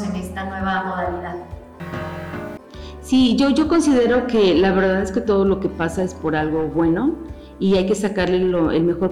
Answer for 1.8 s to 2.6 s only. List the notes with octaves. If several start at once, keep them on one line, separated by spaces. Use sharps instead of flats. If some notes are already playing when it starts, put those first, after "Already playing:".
Already playing: F1 F2 D#3
F1 F2 D#3
A#2 G#3 D4